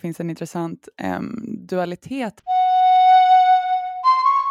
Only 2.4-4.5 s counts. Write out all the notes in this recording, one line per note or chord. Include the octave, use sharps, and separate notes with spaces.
F#5
C6
C#6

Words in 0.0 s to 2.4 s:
finns en intressant eh, dualitet